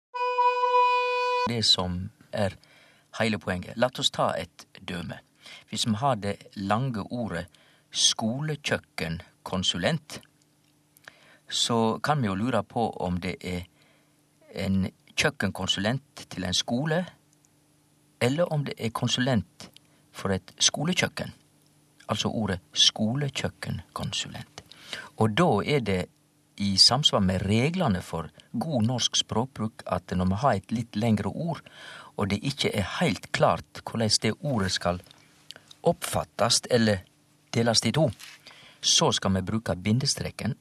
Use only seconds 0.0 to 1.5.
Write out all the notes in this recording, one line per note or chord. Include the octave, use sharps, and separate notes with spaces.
B4
B4
B4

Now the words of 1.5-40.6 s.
det som er hele poenget. La oss ta et døme. Hvis vi har det lange ordet skolekjøkkenkonsulent, så kan vi jo lure på om det er en kjøkkenkonsulent til en skole, eller om det er konsulent for et skolekjøkken. Altså ordet skolekjøkkenkonsulent. Og da er det i samsvar med reglene for god norsk språkbruk at når vi har et litt lengre ord, og det ikke er heilt klart hvordan det ordet skal oppfattast eller delast i to, så skal vi bruke bindestreken